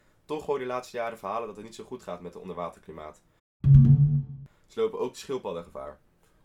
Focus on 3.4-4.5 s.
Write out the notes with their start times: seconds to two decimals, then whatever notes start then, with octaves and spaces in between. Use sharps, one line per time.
3.64 C#3
3.74 A#3
3.85 D3